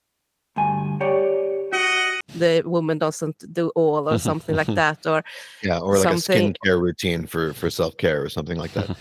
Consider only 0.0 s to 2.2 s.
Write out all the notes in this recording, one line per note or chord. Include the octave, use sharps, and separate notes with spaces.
D2 G2 G#5
G4 C#5 D5
F#4 D#5 F#5